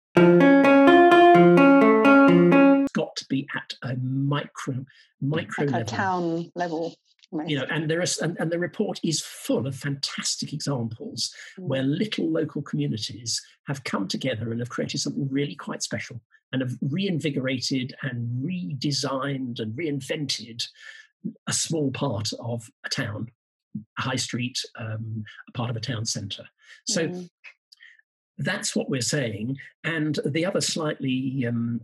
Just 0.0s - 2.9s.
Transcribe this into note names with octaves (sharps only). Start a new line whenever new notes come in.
F3
C#4
C#4
F4
F4
F3
C#4
A3
C#4
F3
C#4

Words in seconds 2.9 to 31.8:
got to be at a micro micro like level. town level. You know, and there is, and, and the report is full of fantastic examples mm. where little local communities have come together and have created something really quite special and have reinvigorated and redesigned and reinvented a small part of a town, a high street, um, a part of a town centre. So mm. that's what we're saying. And the other slightly um,